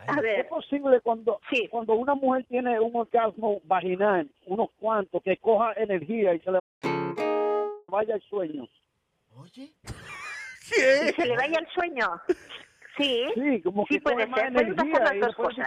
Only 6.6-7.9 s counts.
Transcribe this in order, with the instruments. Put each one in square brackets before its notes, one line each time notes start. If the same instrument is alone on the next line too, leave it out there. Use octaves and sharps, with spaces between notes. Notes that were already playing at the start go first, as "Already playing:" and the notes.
[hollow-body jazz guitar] C#3 F3 A4
[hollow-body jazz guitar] A#3 D#4 [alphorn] G#4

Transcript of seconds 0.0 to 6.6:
¿es posible cuando, cuando una mujer tiene un orgasmo vaginal, unos cuantos, que coja energía y se le